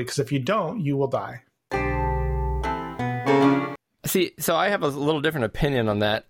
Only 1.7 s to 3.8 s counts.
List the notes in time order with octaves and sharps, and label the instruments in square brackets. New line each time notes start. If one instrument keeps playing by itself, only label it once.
[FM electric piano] B1 D3 A5 [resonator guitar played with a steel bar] G#3 G4 C5
[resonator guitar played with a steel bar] E3 C4 [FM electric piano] A4 A5
[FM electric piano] B2 [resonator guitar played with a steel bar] B3
[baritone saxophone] C#3 [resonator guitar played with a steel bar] A#3 C4 A4 [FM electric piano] C#6
[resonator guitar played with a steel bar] F3 C#4 D4